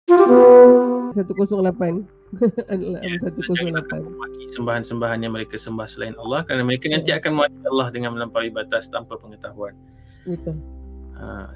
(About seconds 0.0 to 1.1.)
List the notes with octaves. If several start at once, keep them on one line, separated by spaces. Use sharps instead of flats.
F4
G4
B3